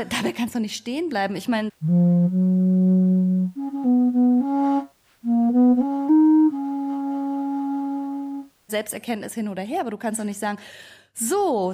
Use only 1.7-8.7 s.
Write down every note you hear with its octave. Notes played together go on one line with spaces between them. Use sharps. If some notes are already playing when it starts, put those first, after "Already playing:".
D#3
F3
F#3
C#4
C#4
B3
B3
C#4
A#3
B3
B3
C#4
D#4
C#4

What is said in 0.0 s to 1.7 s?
dabei kannst du nicht stehen bleiben. Ich meine,